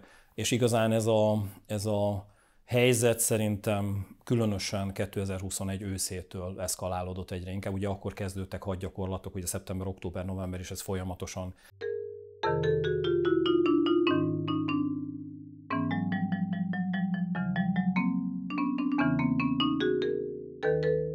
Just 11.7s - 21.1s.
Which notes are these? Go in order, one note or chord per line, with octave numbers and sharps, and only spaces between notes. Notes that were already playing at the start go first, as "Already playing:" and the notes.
Already playing: G2
G#4 A#4
F2 C3 D#3 G#4 A#4
G4 A4
F#4 G#4
F4 G4
E4 F#4
D#4 F4
D4 E4
D#4 F4
G#2 D#3 C#4 D#4
C#4 D#4
C4 D4
G#2 E3 B3 C#4
F#3 G#3
F3 G3
F3 G3
F3 G3
F#3
F3 G3
F3
E2 C#3 E3 F#3
F3 G3
F#3 G#3
A#3 C4
D4
B3 C#4
C4 D4
D4
E2 C#3 E3 B3 C#4
A#3 C4
B3 C#4
C#4 D#4
F#4 G#4
G#4 A#4
D#2 D#3 A4 B4
A4 B4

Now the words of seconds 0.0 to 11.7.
És igazán ez a, ez a helyzet szerintem különösen 2021 őszétől eszkalálódott egyre inkább. Ugye akkor kezdődtek hadgyakorlatok, ugye szeptember, október, november, és ez folyamatosan